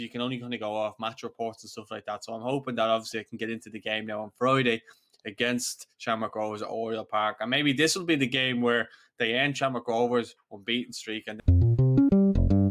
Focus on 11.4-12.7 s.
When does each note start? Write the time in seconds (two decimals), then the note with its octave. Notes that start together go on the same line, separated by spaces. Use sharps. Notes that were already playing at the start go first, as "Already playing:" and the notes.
11.48 F2
11.61 A#2
11.78 C3
11.97 C#4
12.12 G3
12.35 F1
12.50 G2